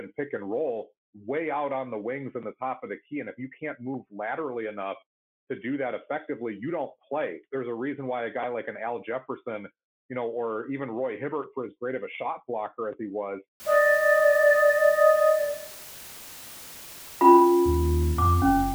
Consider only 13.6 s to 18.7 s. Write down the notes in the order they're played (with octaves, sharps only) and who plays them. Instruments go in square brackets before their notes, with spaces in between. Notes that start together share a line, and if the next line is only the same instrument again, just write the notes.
[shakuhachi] D5 [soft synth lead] D#5
[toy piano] C#4 F4 B5
[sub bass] D#2
[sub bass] F2 [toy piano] D6
[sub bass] F#1 [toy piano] C#4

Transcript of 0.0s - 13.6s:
and pick and roll way out on the wings and the top of the key. And if you can't move laterally enough to do that effectively, you don't play. There's a reason why a guy like an Al Jefferson, you know, or even Roy Hibbert, for as great of a shot blocker as he was,